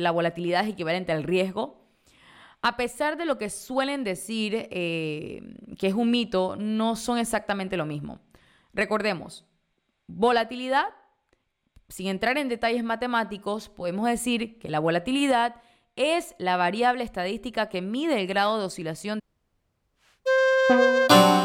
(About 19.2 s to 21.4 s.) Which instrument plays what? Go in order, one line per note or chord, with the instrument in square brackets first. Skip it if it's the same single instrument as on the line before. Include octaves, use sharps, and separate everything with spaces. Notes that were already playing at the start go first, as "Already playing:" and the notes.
[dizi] C5
[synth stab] B3
[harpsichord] F#3 G3 C4 [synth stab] D4 [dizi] F#5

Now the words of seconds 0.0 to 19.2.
la volatilidad es equivalente al riesgo. A pesar de lo que suelen decir eh, que es un mito, no son exactamente lo mismo. Recordemos, volatilidad sin entrar en detalles matemáticos, podemos decir que la volatilidad es la variable estadística que mide el grado de oscilación